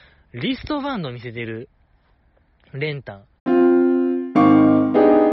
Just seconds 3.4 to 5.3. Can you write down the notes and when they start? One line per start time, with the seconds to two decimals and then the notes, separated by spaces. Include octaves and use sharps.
3.46 C4 F4
4.35 G#2 D#3 C4 F5 C#6 D6
4.94 B3 D4 D#4 G4 G#4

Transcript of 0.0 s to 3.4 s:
リストバンド見せてる、レンタン。